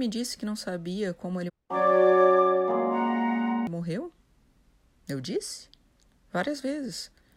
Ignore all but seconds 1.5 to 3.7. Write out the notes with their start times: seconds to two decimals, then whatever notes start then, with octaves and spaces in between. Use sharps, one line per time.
1.70 F#3 C#4 C#5 D5 D6
2.68 A#2 G#3 C6
2.91 F#5 A#5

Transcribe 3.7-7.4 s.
morreu? Eu disse? Várias vezes.